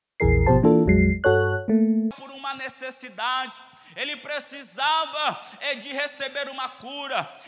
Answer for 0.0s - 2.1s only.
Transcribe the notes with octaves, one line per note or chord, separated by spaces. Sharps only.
A#1 E2 E3 G#4 A#4 C7
G#1 B2 F3 G4 C5 A5
E3 A#3 D4 F4 A4
A#1 F2 F#3 G#3 C7
G2 F#4 A4 C#5 F#6
A3 A#3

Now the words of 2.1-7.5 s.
por uma necessidade, ele precisava é, de receber uma cura,